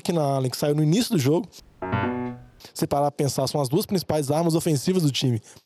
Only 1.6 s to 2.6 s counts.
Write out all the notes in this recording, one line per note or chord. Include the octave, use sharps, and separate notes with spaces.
F#2
G2
B2